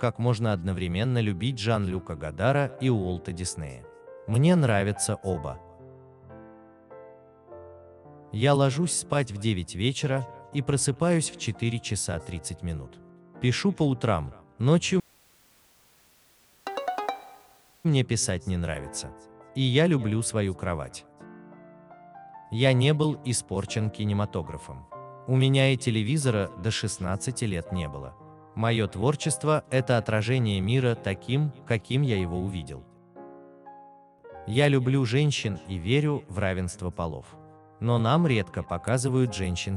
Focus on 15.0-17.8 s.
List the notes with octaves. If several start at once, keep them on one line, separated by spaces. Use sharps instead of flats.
G4
C#5
F#5
G#4
G5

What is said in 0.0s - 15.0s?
как можно одновременно любить Жан-Люка Гадара и Уолта Диснея. Мне нравятся оба. Я ложусь спать в 9 вечера и просыпаюсь в 4 часа 30 минут. Пишу по утрам, Ночью